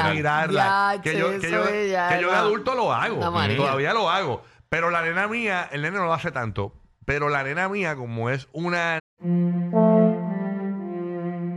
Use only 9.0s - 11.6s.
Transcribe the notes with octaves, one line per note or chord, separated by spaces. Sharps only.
F3
F3 A3
G3
F3